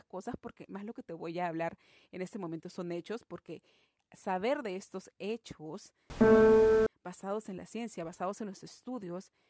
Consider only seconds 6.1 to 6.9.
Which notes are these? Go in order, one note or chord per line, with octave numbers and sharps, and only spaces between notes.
A3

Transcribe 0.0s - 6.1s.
cosas, porque más lo que te voy a hablar en este momento son hechos, porque saber de estos hechos